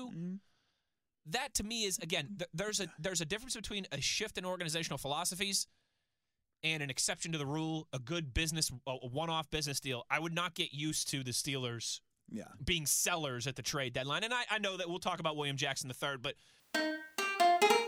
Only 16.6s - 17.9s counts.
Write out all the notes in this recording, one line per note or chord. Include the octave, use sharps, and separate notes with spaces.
D#4
G4
F4
G#4
A#4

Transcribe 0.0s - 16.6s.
Mm-hmm. That to me is again th- there's a there's a difference between a shift in organizational philosophies and an exception to the rule, a good business a a one-off business deal. I would not get used to the Steelers Yeah. being sellers at the trade deadline. And I, I know that we'll talk about William Jackson the third, but